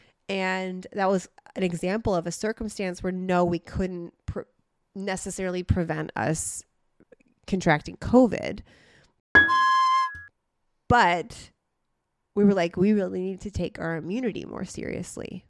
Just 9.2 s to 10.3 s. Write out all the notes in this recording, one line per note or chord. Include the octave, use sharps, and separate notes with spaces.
G#6
C6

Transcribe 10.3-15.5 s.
But we were like, we really need to take our immunity more seriously.